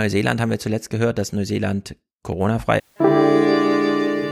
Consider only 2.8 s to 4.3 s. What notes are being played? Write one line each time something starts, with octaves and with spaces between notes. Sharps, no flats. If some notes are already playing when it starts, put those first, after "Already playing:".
D3 G#3 E4 G4 D5